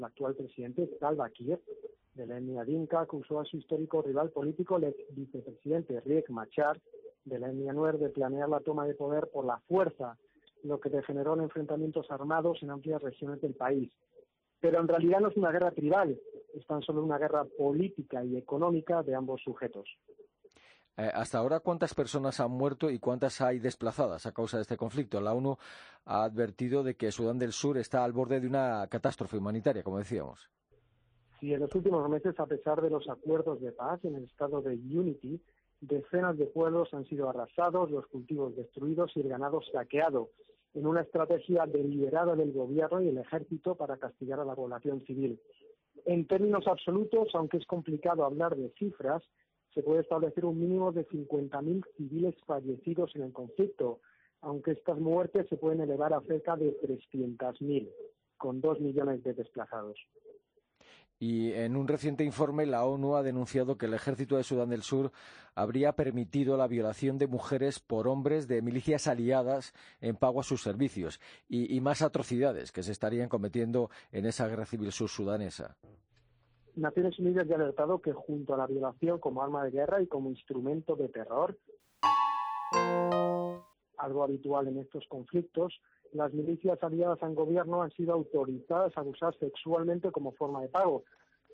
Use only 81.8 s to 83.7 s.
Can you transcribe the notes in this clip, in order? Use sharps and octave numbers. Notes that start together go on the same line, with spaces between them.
G#5 A5 B5 C#6
F3 A#3 C5 C6
D#5